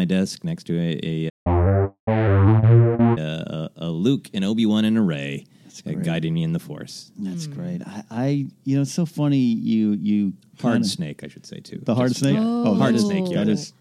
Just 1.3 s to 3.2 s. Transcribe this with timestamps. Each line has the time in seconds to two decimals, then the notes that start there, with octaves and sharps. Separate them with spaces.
1.46 F2
1.66 G2
2.07 A2
2.27 G2
2.48 A2
2.63 A2
2.68 A#2
2.99 A#2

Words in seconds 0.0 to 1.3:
desk next to a a,